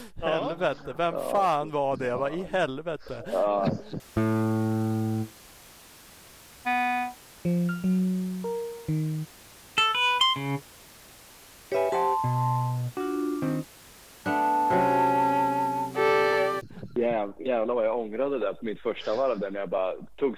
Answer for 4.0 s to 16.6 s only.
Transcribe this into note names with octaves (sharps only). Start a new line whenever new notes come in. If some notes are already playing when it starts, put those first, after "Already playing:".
A2
B3
F3
F6
F#3
A#4
D#3
A4
B4
C6
C#3
G4 B4 C#5 E5 G#5
G4 C5 F#5 A5 C6
B2
D4 F4 F#4
D#3 C4
A3 B3 D4 A5
C3 F#3 C#4
G4 A4 D5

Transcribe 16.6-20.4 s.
jäv, jävlar vad jag ångrade det på mitt första varv där när jag bara tog